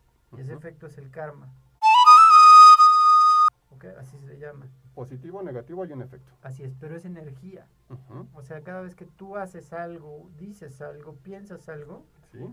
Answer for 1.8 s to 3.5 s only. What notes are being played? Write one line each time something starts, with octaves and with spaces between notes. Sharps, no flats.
A5
B5
D#6
E6
D#6
D#6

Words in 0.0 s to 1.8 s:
Y ese efecto es el karma.